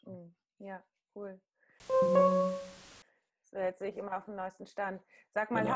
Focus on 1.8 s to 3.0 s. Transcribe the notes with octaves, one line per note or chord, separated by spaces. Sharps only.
C5
F#3
C#5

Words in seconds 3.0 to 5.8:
So, jetzt sehe ich immer auf dem neuesten Stand. Sag mal, genau.